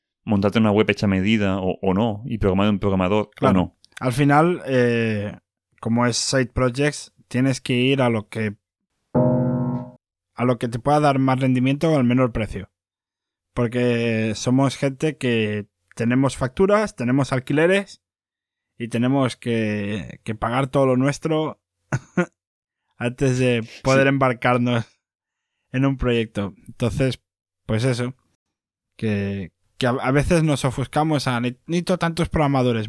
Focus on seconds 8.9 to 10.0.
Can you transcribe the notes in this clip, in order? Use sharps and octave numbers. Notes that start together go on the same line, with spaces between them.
F#1 B2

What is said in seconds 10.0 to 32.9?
a lo que te pueda dar más rendimiento al menor precio. Porque somos gente que tenemos facturas, tenemos alquileres y tenemos que, que pagar todo lo nuestro antes de poder Sí. embarcarnos en un proyecto. Entonces, pues eso, que, que a, veces nos ofuscamos a "Ne- necesito tantos programadores.